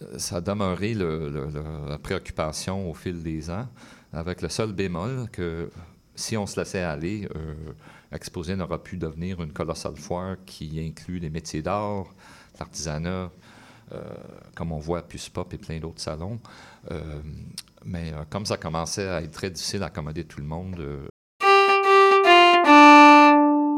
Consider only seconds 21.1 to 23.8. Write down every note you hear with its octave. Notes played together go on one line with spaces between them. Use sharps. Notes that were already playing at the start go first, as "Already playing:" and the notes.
G4
G4
F4
D4